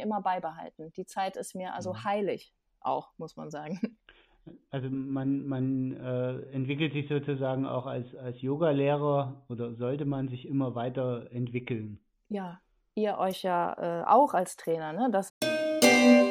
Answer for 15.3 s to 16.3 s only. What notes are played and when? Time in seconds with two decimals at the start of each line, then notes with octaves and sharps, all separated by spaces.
15.42 D#4
15.82 B3 G4 C5 D5